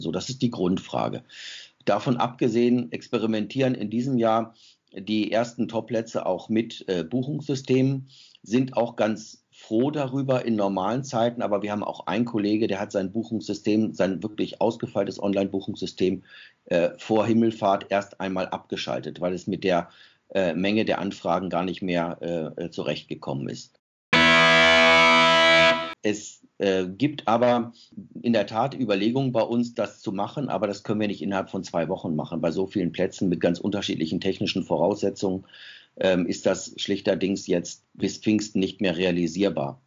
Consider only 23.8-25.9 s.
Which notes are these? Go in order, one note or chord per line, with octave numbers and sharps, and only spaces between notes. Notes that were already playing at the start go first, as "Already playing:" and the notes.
B3 E4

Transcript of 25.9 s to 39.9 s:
Es äh, gibt aber in der Tat Überlegungen bei uns, das zu machen, aber das können wir nicht innerhalb von zwei Wochen machen. Bei so vielen Plätzen mit ganz unterschiedlichen technischen Voraussetzungen ähm, ist das schlichterdings jetzt bis Pfingsten nicht mehr realisierbar.